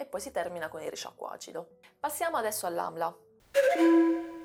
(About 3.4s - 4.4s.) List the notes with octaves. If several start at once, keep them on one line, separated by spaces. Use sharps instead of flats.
C#5
C5
F5
E4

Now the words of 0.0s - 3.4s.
poi si termina con il risciacquo acido. Passiamo adesso all'amla.